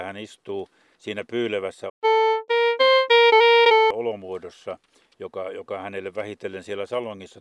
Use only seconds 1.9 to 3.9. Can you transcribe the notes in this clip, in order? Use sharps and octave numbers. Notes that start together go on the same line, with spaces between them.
A4
A#4
C5
A#4
A4
A#4
A#4
A4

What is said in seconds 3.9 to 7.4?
olomuodossa, joka, joka hänelle vähitellen siellä salongissa